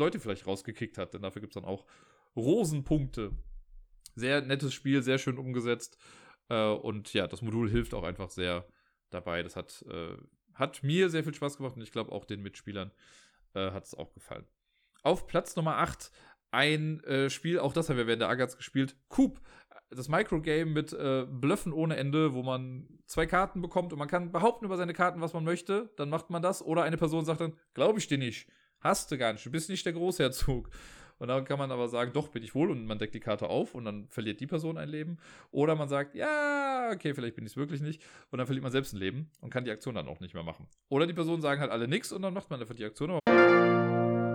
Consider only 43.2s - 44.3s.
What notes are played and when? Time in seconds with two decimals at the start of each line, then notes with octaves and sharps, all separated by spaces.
43.27 A#2 F3 A#3 D5
43.38 F5
43.48 D5